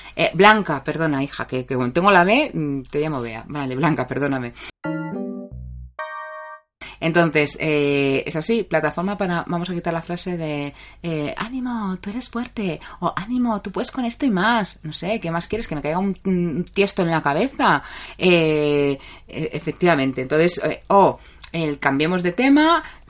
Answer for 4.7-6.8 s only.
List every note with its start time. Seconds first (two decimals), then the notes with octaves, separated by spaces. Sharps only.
4.84 E3 D#4 C#5 A5 F6 B6
5.12 G3 G#3 B3 G4 D5
5.52 B1
5.99 D#5 A#5 C#6 D6 G6 A#6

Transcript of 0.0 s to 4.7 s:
Eh, Blanca, perdona, hija, que, que tengo la B, mm, te llamo Bea. Vale, Blanca, perdóname.